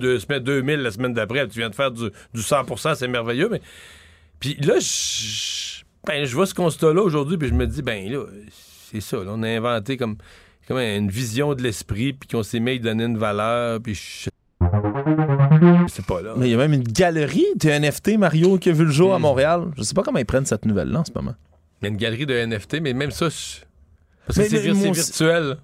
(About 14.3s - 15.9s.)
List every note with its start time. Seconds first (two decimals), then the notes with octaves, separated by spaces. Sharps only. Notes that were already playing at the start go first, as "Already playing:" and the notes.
14.61 F2
14.73 G#2
14.83 G#2
14.94 C#3
15.06 D#3
15.18 D#3
15.28 C#3
15.39 C#3
15.51 D#3
15.61 F3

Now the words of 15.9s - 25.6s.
sais pas là. Mais il y a même une galerie de NFT, Mario, qui a vu le Hmm. jour à Montréal. Je sais pas comment ils prennent cette nouvelle-là en ce moment. Il y a une galerie de NFT, mais même ça, je- parce que c'est vir- aussi- virtuel.